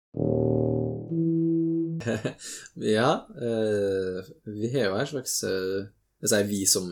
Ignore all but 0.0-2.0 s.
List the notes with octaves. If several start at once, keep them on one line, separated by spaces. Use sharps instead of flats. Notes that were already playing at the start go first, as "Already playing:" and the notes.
D#1
E3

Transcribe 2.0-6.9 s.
ja, uh, vi har jo en slags uh, Jeg sier vi som